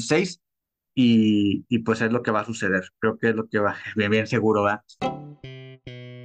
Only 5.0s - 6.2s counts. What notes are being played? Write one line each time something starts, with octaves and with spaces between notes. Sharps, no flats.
D3 F#3 C4 E4
C3
B2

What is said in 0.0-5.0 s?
seis, y, y pues es lo que va a suceder. Creo que es lo que va, bien, bien seguro va.